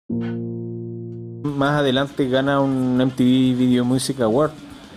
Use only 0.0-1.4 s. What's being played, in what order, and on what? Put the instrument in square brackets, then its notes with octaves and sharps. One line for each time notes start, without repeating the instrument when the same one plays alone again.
[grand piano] A#2 F3 A#3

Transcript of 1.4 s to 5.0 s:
más adelante gana un MTV Video Music Award